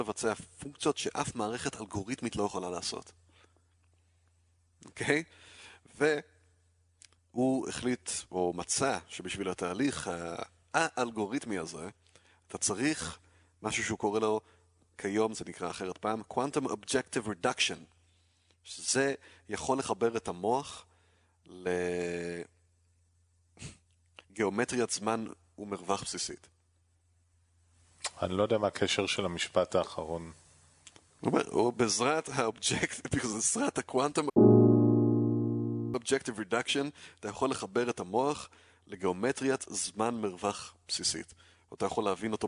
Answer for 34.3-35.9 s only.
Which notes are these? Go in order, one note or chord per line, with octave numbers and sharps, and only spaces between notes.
A#2 G#3 D4 F#4